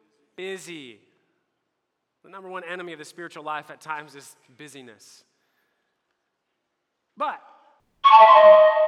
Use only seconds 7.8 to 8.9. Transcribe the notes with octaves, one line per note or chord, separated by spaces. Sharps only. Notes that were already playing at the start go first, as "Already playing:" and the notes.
C#6
A5
E5
C6
D#5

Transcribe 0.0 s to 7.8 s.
busy. The number one enemy of the spiritual life at times is busyness. But